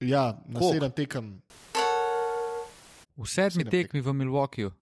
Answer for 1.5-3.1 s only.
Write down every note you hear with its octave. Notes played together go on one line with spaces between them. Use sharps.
A4 A#4 C#5 F#5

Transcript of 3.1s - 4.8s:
V sedmi tekmi v Milwaukeeju.